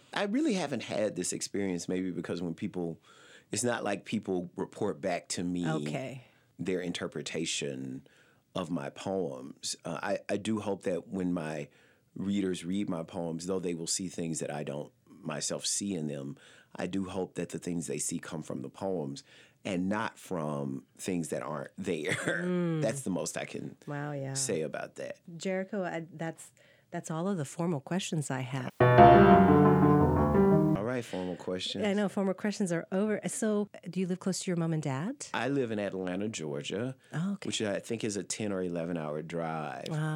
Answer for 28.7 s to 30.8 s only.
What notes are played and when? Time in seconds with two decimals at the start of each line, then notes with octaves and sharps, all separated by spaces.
28.80 B2
28.98 C#2
29.15 G3
29.31 F#2
29.48 D3
29.65 F#2
29.82 D3
30.00 E1
30.16 D2
30.34 G3
30.51 D#3